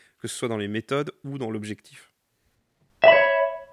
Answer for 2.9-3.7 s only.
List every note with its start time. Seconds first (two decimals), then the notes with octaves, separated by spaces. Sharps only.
3.04 E5
3.08 B5
3.12 C#5